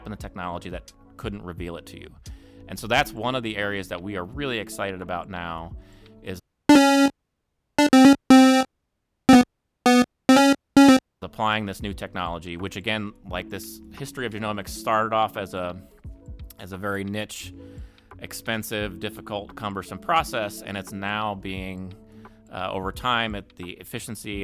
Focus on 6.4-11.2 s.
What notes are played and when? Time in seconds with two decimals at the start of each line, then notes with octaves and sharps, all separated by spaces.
6.69 D4
6.75 C#4
7.78 D4
7.93 C4
8.05 C#4
8.30 C4
9.29 C4
9.33 B3
9.86 B3
10.29 C4
10.36 C#4
10.77 C#4
10.89 C4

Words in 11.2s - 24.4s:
applying this new technology, which again, like this history of genomics started off as a as a very niche, expensive, difficult, cumbersome process, and it's now being uh, over time, it, the efficiency